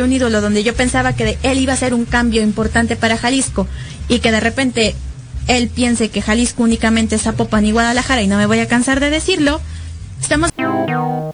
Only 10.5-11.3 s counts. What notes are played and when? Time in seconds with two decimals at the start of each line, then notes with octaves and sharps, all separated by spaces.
10.59 G#2 C3 C4 E4
10.88 D#3 B3